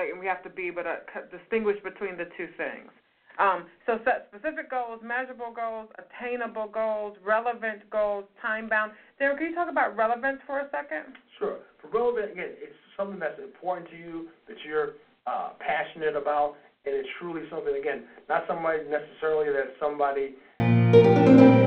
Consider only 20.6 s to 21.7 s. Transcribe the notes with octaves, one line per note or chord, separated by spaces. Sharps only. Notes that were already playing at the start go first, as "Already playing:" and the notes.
Already playing: A#2 F3
A#4
G4
D4
C4
A#2 G3 C4